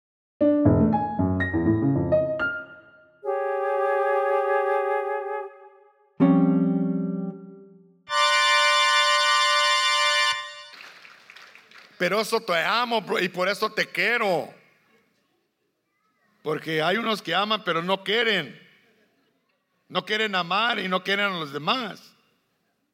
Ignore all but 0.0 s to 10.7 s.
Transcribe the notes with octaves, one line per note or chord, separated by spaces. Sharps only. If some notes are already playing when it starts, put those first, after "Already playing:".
D4
E1
A3
G#5
F#2
A#6
E2
A2
C#3
F2
D#5
F6
G4 G#4 C#5
F3 G3 C4 C#4
D5 A#5 C6 D6 F#6 A6